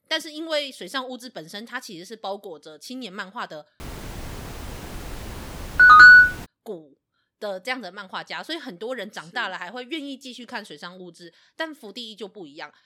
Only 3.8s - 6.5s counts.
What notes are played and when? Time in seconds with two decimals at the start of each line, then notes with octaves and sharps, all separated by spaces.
5.80 F#6
5.90 D#6
6.00 F#6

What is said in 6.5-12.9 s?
骨。的这样的漫画家，所以很多人长大了还会愿意继续看水上物质，但福地一就不一样。